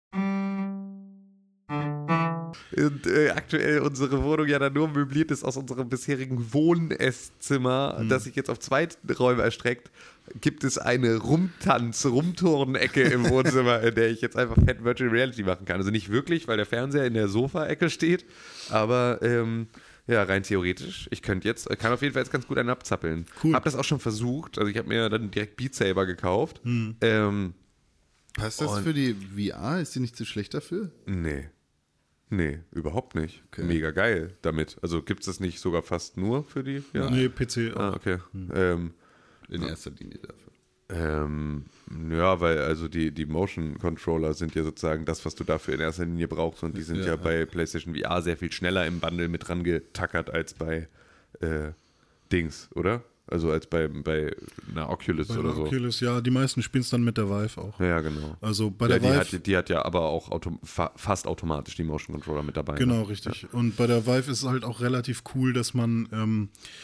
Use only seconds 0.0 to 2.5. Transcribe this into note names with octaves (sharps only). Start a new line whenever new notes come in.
G3
D3
E3